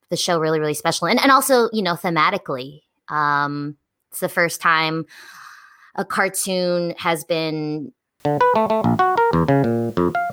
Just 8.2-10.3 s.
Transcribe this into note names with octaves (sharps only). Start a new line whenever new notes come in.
D3
B4
A3
A3
A#1
F#4
A#4
E2
C#3
A#2
F2
F5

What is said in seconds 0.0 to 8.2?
the show really really special. And and also you know thematically, um, it's the first time a cartoon has been